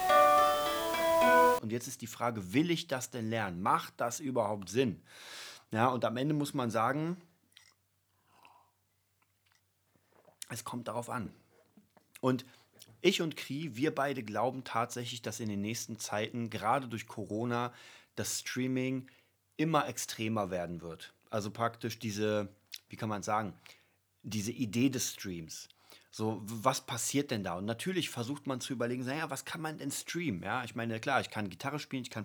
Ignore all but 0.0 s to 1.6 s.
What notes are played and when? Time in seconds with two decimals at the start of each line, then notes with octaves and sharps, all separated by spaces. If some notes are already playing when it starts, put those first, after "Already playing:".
Already playing: F#4
0.09 D4
0.38 A4
0.66 E4
0.94 E4
1.21 B3 B4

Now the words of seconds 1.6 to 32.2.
Und jetzt ist die Frage, will ich das denn lernen? Macht das überhaupt Sinn? Ja, und am Ende muss man sagen, es kommt darauf an. Und ich und Kri, wir beide glauben tatsächlich, dass in den nächsten Zeiten, gerade durch Corona, das Streaming immer extremer werden wird. Also praktisch diese wie kann man sagen, diese Idee des Streams. So, was passiert denn da? Und natürlich versucht man zu überlegen, naja, was kann man denn streamen? Ja, ich meine, klar, ich kann Gitarre spielen, ich kann